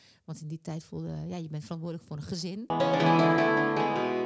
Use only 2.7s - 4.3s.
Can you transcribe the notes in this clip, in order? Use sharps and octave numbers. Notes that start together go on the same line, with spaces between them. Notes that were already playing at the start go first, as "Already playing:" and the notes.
Already playing: E3 G#3 B3 E4
C#3 C#4
D4
E3 G#3 B3
E4
D3 E4
A3 E4
D3
G#3 B3
B2